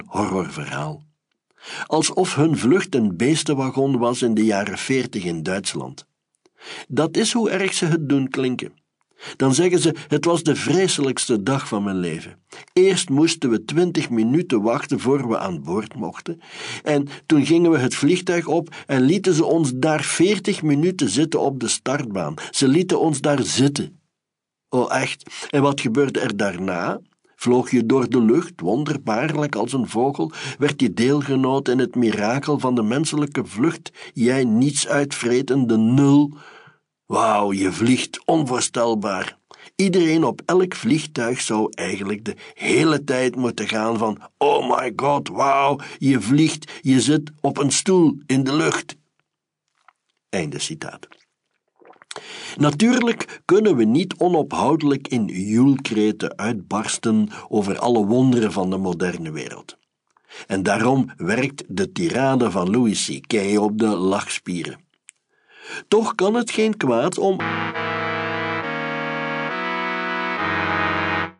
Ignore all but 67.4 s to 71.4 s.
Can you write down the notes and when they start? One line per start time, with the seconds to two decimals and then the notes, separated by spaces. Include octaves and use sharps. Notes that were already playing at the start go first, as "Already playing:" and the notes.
Already playing: G#2 E3 A#3
67.72 G#2 E3 A#3 E4
68.60 D#3 A#3 C#4
69.48 F#3 B3 E4
70.35 F#2 E3 G#3 D#4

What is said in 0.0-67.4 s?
horrorverhaal. Alsof hun vlucht een beestenwagon was in de jaren veertig in Duitsland. Dat is hoe erg ze het doen klinken. Dan zeggen ze: Het was de vreselijkste dag van mijn leven. Eerst moesten we twintig minuten wachten voor we aan boord mochten. En toen gingen we het vliegtuig op en lieten ze ons daar veertig minuten zitten op de startbaan. Ze lieten ons daar zitten. Oh, echt? En wat gebeurde er daarna? Vloog je door de lucht, wonderbaarlijk als een vogel? Werd je deelgenoot in het mirakel van de menselijke vlucht? Jij niets uitvretende nul? Wauw, je vliegt onvoorstelbaar. Iedereen op elk vliegtuig zou eigenlijk de hele tijd moeten gaan van Oh my god, wauw, je vliegt, je zit op een stoel in de lucht. Einde citaat. Natuurlijk kunnen we niet onophoudelijk in joelkreten uitbarsten over alle wonderen van de moderne wereld. En daarom werkt de tirade van Louis C.K. op de lachspieren. Toch kan het geen kwaad om